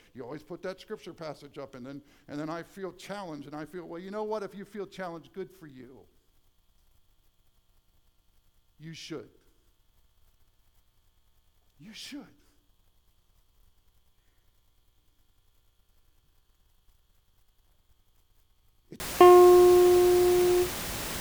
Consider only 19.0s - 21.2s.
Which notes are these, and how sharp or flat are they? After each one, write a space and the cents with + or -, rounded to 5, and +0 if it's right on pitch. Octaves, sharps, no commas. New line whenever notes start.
F4 +40